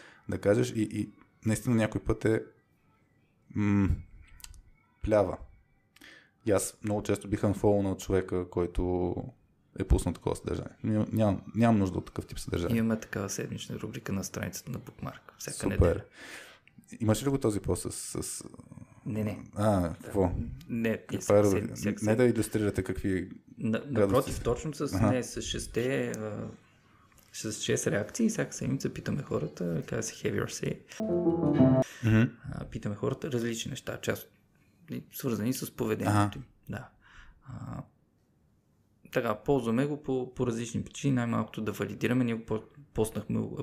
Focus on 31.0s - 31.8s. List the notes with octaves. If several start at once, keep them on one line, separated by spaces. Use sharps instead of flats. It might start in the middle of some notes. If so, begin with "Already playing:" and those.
Already playing: A3
F3
E3
D3
C3